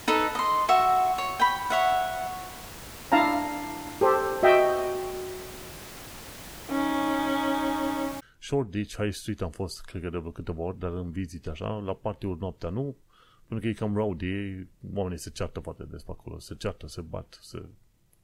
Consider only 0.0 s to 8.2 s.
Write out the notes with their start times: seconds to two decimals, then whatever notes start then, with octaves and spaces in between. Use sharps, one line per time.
0.08 D#4 A4 B4
0.35 D#5 C6
0.69 F#4 E5 C#6
1.18 C#5
1.40 G5 B5
1.70 C#5 E5 F#5
3.12 D4 E4 F5 A5 A#5
4.01 G4 A4 C5
4.43 F#4 D#5 E5 G5
6.71 C#4 D#4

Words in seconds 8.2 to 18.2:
Short Ditch High Street am fost, cred că de vreo câteva ori, dar în vizite așa, la partiuri noaptea nu, pentru că e cam rowdy, oamenii se ceartă foarte des pe acolo, se ceartă, se bat, se...